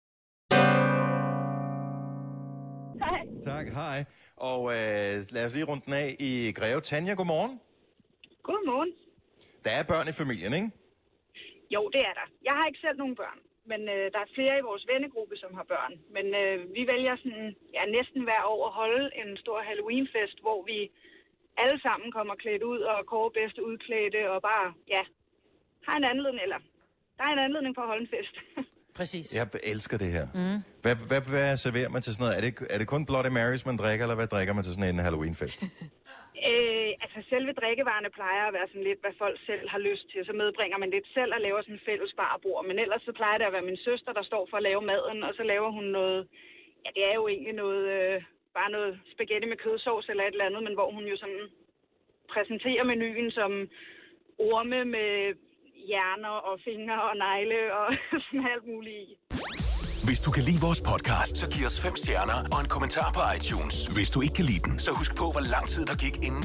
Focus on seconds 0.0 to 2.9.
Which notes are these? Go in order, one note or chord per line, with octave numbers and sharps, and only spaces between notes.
C#3 G3 B3 B4 C5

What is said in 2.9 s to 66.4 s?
Hej. Tak, hej. Og øh, lad os lige runde den af i Greve. Tanja, godmorgen. Godmorgen. Der er børn i familien, ikke? Jo, det er der. Jeg har ikke selv nogen børn, men øh, der er flere i vores vennegruppe, som har børn. Men øh, vi vælger sådan, ja, næsten hver år at holde en stor Halloweenfest, hvor vi alle sammen kommer klædt ud og kåre bedste udklædte og bare, ja, har en anledning, eller der er en anledning for at holde en fest. Præcis. Jeg elsker det her. Mm. Hvad, hvad, hvad serverer man til sådan noget? Er det, er det kun Bloody Marys, man drikker, eller hvad drikker man til sådan en Halloween-fest? Øh, altså selve drikkevarerne plejer at være sådan lidt, hvad folk selv har lyst til. Så medbringer man lidt selv og laver sådan en fælles barbord. Men ellers så plejer det at være min søster, der står for at lave maden, og så laver hun noget, ja det er jo egentlig noget, øh, bare noget spaghetti med kødsovs eller et eller andet, men hvor hun jo sådan præsenterer menuen som orme med hjerner og fingre og negle og sådan alt muligt i. Hvis du kan lide vores podcast, så giv os fem stjerner og en kommentar på iTunes. Hvis du ikke kan lide den, så husk på, hvor lang tid der gik, inden